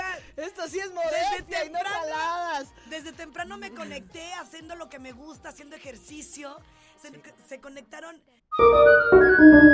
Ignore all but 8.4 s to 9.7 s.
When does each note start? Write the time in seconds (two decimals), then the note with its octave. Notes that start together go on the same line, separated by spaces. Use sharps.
8.52 D#6
8.59 A#4 D6
8.72 D5 D#6
8.86 A#4 F#6
8.99 F6
9.12 F#4
9.21 G#6
9.29 F#6
9.38 D#4 G#6
9.52 D4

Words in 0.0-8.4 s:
Esto sí es Desde modestia y no jaladas. desde temprano me conecté haciendo lo que me gusta, haciendo ejercicio. Se, se conectaron